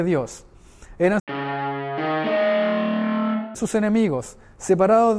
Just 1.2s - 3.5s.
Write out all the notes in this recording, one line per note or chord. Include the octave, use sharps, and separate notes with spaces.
C#3
D#3
A3 D#5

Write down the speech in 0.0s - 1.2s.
Dios, eran